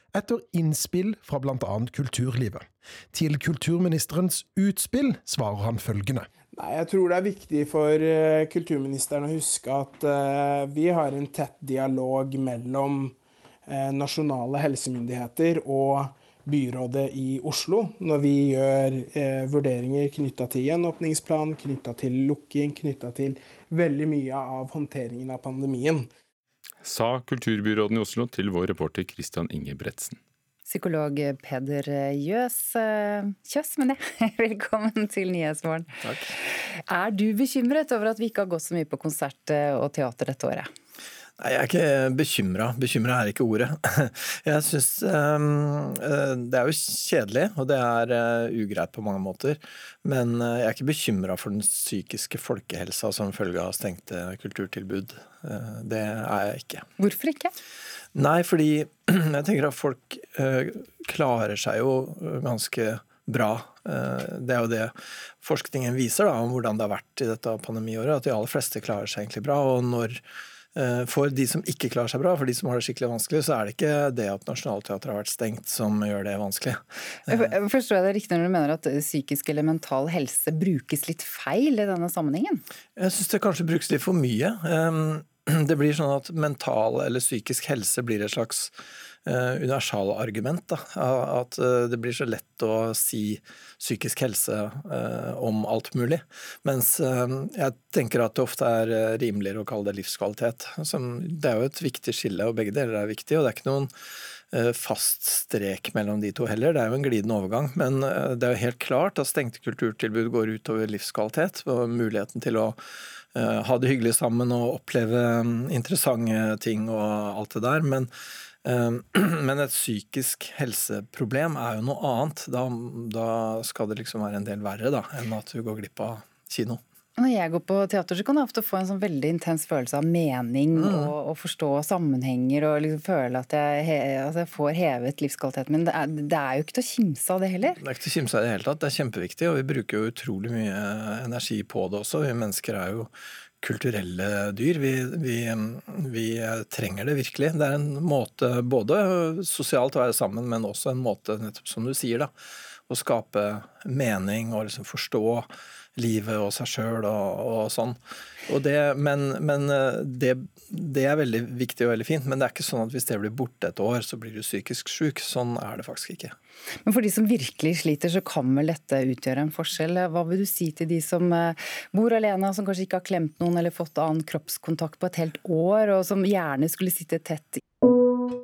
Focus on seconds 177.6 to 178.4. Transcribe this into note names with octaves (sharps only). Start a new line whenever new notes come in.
B3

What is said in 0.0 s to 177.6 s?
etter innspill fra bl.a. kulturlivet. Til kulturministerens utspill svarer han følgende. Nei, Jeg tror det er viktig for kulturministeren å huske at vi har en tett dialog mellom nasjonale helsemyndigheter og byrådet i Oslo når vi gjør uh, vurderinger knytta til gjenåpningsplan, knytta til lukking, knytta til veldig mye av håndteringen av pandemien. Sa kulturbyråden i Oslo til vår reporter Christian Inge Bretsen. Psykolog Peder Jøs eh, Kjøss, mener jeg. Velkommen til Nyhetsmorgen. Takk. Er du bekymret over at vi ikke har gått så mye på konsert og teater dette året? Nei, Jeg er ikke bekymra. Bekymra er ikke ordet. Jeg syns um, Det er jo kjedelig, og det er uh, ugreit på mange måter. Men uh, jeg er ikke bekymra for den psykiske folkehelsa som følge av stengte kulturtilbud. Uh, det er jeg ikke. Hvorfor ikke? Nei, fordi jeg tenker at folk klarer seg jo ganske bra. Det er jo det forskningen viser da, om hvordan det har vært i dette pandemiåret. At de aller fleste klarer seg egentlig bra. og når Eh, for de som ikke klarer seg bra, for de som har det skikkelig vanskelig, så er det ikke det at Nationaltheatret har vært stengt som gjør det vanskelig. Forstår jeg det riktig når du mener at psykisk eller mental helse brukes litt feil i denne sammenhengen? Jeg syns det kanskje brukes litt for mye. Det blir sånn at mental eller psykisk helse blir et slags uh, universalargument. At uh, det blir så lett å si psykisk helse uh, om alt mulig. Mens jeg tenker at det ofte er rimeligere å kalle det livskvalitet. Det er jo et viktig skille, og begge deler er viktig. og det er ikke noen eh, fast strek mellom de to heller. Det er jo en glidende overgang. Men eh, det er jo helt klart at stengte kulturtilbud går utover livskvalitet og muligheten til å ha det hyggelig sammen og oppleve mm, interessante ting og alt det der. Men, men et psykisk helseproblem er jo noe annet. Da, da skal det liksom være en del verre da, enn at du går glipp av kino. Når jeg går på teater, så kan jeg ofte få en sånn veldig intens følelse av mening mm. og, og, forstå sammenhenger og liksom føle at jeg, he, altså jeg, får hevet livskvaliteten min. Det er, det er, jo ikke til å kimse av det heller. Det er ikke til å kimse av det i hele tatt. Det er kjempeviktig, og vi bruker jo utrolig mye energi på det også. Vi mennesker er jo kulturelle dyr. Vi, vi, vi, trenger det virkelig. Det er en måte både sosialt å være sammen, men også en måte, nettopp som du sier, da, å skape mening og liksom forstå livet og seg sjøl og, og, sånn. Og det, men, men eh, det, det, er veldig viktig og veldig fint, men det er ikke sånn at hvis det blir borte et år, så blir du psykisk sjuk. Sånn er det faktisk ikke. Men for de som virkelig sliter, så kan vel dette utgjøre en forskjell. Hva vil du si til de som eh, bor alene, som kanskje ikke har klemt noen eller fått annen kroppskontakt på et helt år, og som gjerne skulle sitte tett